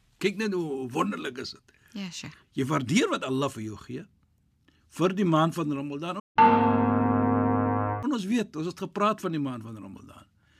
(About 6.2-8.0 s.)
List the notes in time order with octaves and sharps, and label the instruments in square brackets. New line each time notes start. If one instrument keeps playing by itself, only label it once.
[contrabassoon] D1 [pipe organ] G#2 [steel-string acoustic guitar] A#3 [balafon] A5